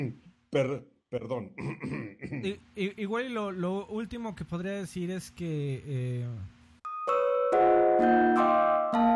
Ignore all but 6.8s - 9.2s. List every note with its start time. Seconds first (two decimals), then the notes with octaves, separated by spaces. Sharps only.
6.85 D#6
7.07 B4 C#5 C#6 E6
7.52 F4 G#4 C5 D#5 F#5
7.99 A#3 D#4 F4 F#5 G6
8.36 D#5 F5 G5 C6 D6 E6
8.93 A#3 F5 A5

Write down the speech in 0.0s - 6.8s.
Per, Perdón. igual lo, lo, último que podría decir es que eh,